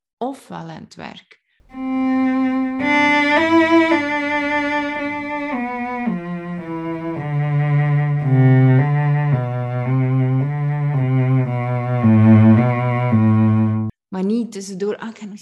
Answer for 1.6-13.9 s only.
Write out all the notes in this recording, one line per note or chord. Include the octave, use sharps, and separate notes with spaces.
C4
D4
E4
D4
D4
B3
F3
E3
D3
C3
D3
B2
C3
D3
C3
B2
A2
B2
A2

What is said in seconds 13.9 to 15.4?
Maar niet tussendoor, ah, ik ga nog.